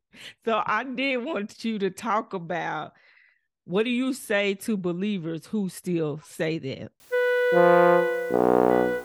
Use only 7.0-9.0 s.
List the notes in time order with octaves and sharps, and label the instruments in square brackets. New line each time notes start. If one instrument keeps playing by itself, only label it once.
[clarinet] B4
[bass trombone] F3
B1
[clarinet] B4